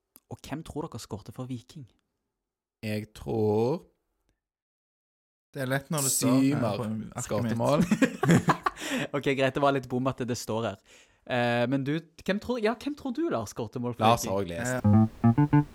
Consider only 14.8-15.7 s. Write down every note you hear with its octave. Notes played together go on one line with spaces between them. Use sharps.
G#2
A2
A#2
D3
D3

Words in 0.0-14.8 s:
Og hvem tror dere skårte for Viking? Jeg tror det er lett når det står Symer på skårte mål. Ok, greit, det var litt bom at det står her. Uh, men du, hvem tror, ja, hvem tror du, Lars, skårte mål for Lars Viking? har òg lest det.